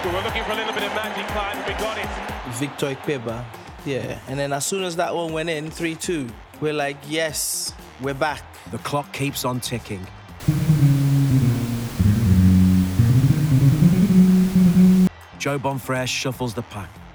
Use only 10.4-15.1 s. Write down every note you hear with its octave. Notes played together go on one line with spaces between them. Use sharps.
D#3
D#3
D#3
C#3
C3
A#2
F#2
G#2
A#2
F#2
F#2
A#2
C#3
C3
C#3
D#3
C3
C#3
D#3
F3
F#3
G#3
F#3
F#3
F3
F#3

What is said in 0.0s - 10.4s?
We were looking for a little bit of magic, Clive, and we got it. Victor Ikpeba. Yeah. And then as soon as that one went in, 3 2, we're like, yes, we're back. The clock keeps on ticking.